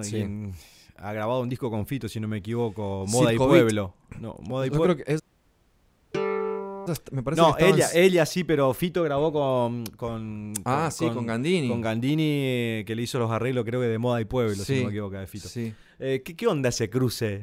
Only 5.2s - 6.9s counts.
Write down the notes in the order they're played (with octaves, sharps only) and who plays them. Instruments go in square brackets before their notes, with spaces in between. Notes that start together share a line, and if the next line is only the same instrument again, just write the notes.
[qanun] G3 [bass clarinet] A4